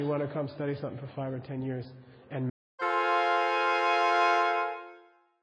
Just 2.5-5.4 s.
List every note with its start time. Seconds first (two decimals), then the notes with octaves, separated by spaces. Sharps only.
2.80 F4 A4 A#4 C5 F5 G#5